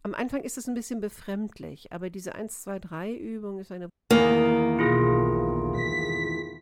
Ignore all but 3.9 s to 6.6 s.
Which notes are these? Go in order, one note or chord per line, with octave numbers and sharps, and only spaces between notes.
E2 D#3 A#3
B1 E4 F4 G#4
B6